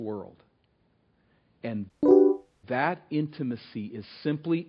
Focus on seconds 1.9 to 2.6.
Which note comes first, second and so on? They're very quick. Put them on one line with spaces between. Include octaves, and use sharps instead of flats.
D4 B4 F#4 G4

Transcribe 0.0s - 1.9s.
world. And